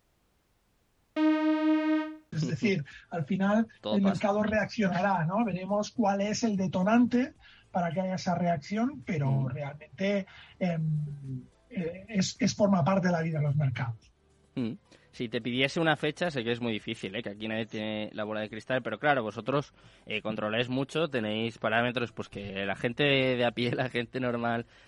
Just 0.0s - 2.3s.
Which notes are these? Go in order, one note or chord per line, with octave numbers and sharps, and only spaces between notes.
D#4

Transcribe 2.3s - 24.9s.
Es decir, al final el mercado reaccionará, ¿no? Veremos cuál es el detonante para que haya esa reacción, pero hmm. realmente em, eh, es, es, forma parte de la vida de los mercados. Mm. Si te pidiese una fecha, sé que es muy difícil, ¿eh? que aquí nadie tiene la bola de cristal, pero claro, vosotros eh, controláis mucho, tenéis parámetros pues que la gente de a pie, la gente normal